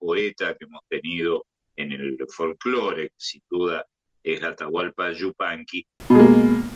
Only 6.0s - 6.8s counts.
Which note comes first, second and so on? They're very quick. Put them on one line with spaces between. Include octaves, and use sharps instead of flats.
B2 G#3 A#3